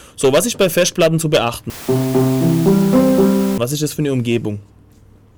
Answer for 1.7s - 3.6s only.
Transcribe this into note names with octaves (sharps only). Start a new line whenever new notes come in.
C3
C3
E3
G3
C4
G3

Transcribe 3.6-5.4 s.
Was ist das für eine Umgebung?